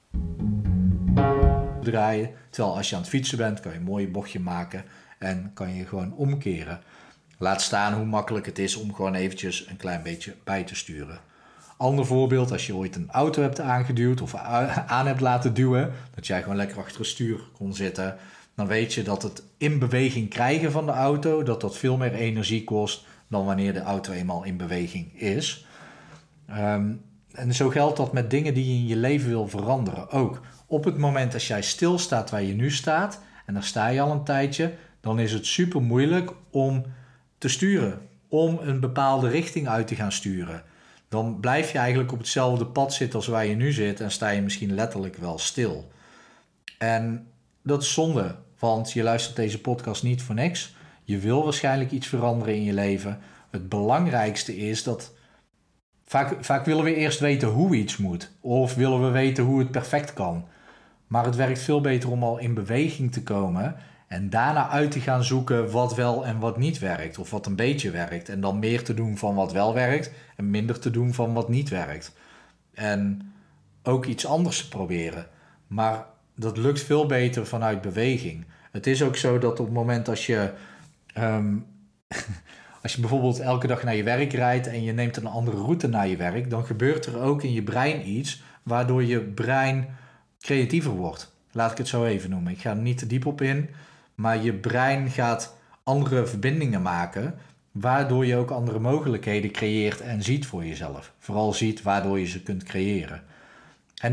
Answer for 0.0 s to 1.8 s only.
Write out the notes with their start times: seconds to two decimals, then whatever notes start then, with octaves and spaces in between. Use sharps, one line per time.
0.14 E2
0.39 G#2
0.65 F#2
0.91 F#2
1.07 B2
1.17 C#3
1.42 C#3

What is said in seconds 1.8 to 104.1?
draaien. Terwijl als je aan het fietsen bent, kan je een mooi bochtje maken en kan je gewoon omkeren. Laat staan hoe makkelijk het is om gewoon eventjes een klein beetje bij te sturen. Ander voorbeeld, als je ooit een auto hebt aangeduwd of aan hebt laten duwen, dat jij gewoon lekker achter het stuur kon zitten, dan weet je dat het in beweging krijgen van de auto, dat dat veel meer energie kost dan wanneer de auto eenmaal in beweging is. Um, en zo geldt dat met dingen die je in je leven wil veranderen ook. Op het moment dat jij stilstaat waar je nu staat, en daar sta je al een tijdje, dan is het super moeilijk om te sturen, om een bepaalde richting uit te gaan sturen. Dan blijf je eigenlijk op hetzelfde pad zitten als waar je nu zit en sta je misschien letterlijk wel stil. En dat is zonde, want je luistert deze podcast niet voor niks. Je wil waarschijnlijk iets veranderen in je leven. Het belangrijkste is dat Vaak, willen we eerst weten hoe iets moet. Of willen we weten hoe het perfect kan. Maar het werkt veel beter om al in beweging te komen. En daarna uit te gaan zoeken wat wel en wat niet werkt. Of wat een beetje werkt. En dan meer te doen van wat wel werkt. En minder te doen van wat niet werkt. En ook iets anders te proberen. Maar dat lukt veel beter vanuit beweging. Het is ook zo dat op het moment als je. Um, Als je bijvoorbeeld elke dag naar je werk rijdt en je neemt een andere route naar je werk, dan gebeurt er ook in je brein iets waardoor je brein creatiever wordt. Laat ik het zo even noemen. Ik ga er niet te diep op in, maar je brein gaat andere verbindingen maken, waardoor je ook andere mogelijkheden creëert en ziet voor jezelf. Vooral ziet waardoor je ze kunt creëren. En